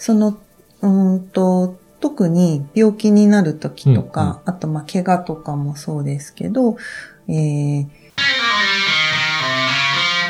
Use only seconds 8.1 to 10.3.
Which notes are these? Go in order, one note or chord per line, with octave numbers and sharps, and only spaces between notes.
C#4
C4
A#3
G#3
G3
D#3
D#3
C3
C#3
F3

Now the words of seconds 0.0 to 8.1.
その、うーんと、特に病気になる時とか、あと、まあ、怪我とかもそうですけど、えー、